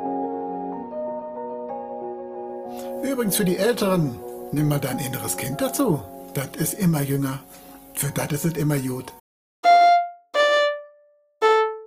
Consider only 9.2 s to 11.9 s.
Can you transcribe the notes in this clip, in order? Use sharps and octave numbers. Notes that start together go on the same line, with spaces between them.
F5
D5
A4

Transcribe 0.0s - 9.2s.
Übrigens für die Älteren, nimm mal dein inneres Kind dazu. Das ist immer jünger. Für das ist es immer gut.